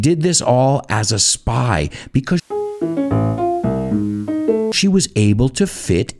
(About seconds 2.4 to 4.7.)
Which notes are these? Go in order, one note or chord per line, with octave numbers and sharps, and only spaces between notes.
G#4
E3
C#4
A1
F4
C2
G#2
D#4
A3